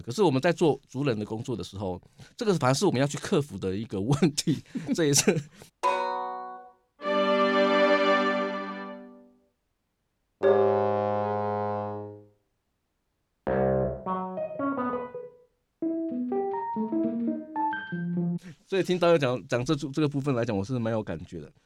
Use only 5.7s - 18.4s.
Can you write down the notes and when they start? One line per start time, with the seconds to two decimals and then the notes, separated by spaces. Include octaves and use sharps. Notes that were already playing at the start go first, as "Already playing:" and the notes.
5.83 F#3 B3 F#4
7.04 G3 B3 D4 G4 D5
10.43 G#2 G4 C#5
13.47 C2
14.06 F#3
14.37 D#5
14.59 C#4
14.77 B3
14.93 B4
15.82 E4
16.11 B3
16.32 G4
16.53 A#5
16.76 A3
16.92 E4
17.04 A#3
17.28 D#4
17.56 A5
17.73 G6
17.92 F3
18.17 F3